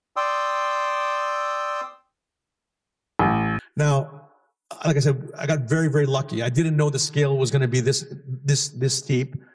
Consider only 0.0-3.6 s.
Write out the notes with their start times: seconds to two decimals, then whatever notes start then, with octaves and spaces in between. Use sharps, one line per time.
0.16 D5 G5 C6 D#6 E6
3.19 A1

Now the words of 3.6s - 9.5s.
Now, like I said, I got very, very lucky. I didn't know the scale was going to be this, this, this steep